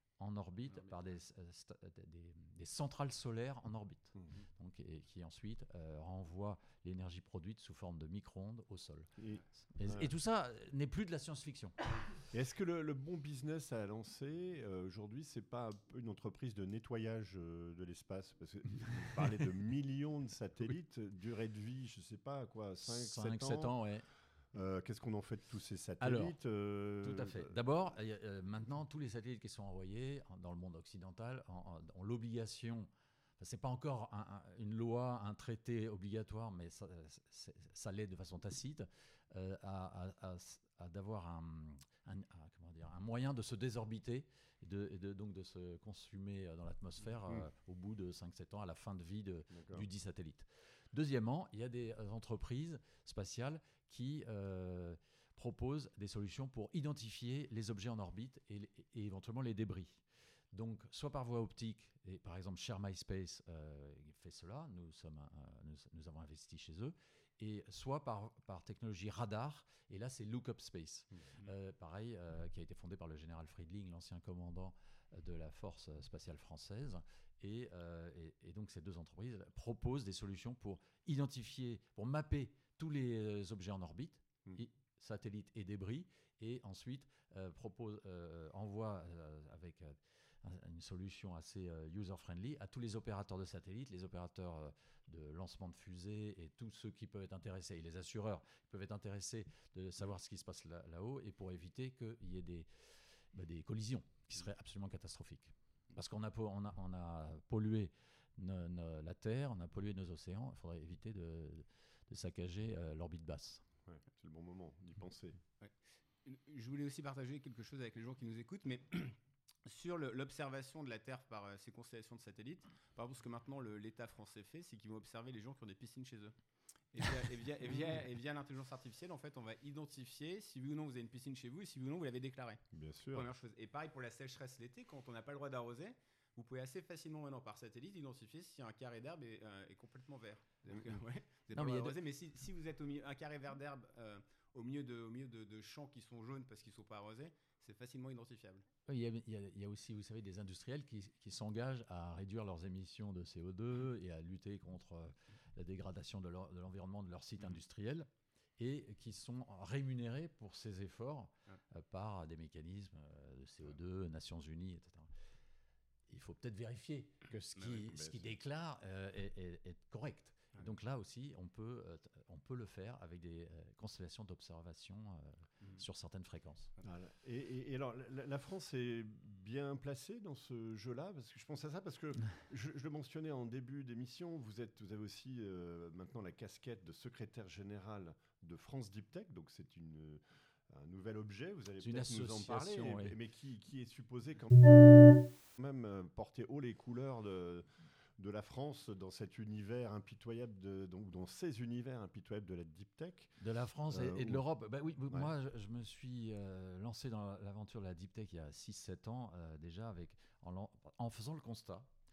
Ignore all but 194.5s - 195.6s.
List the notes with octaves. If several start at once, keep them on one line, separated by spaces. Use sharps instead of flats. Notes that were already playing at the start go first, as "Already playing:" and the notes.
Already playing: B2
D4 D5